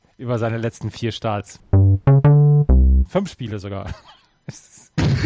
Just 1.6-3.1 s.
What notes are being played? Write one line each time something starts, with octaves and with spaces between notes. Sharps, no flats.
G2
C#3
D3
C2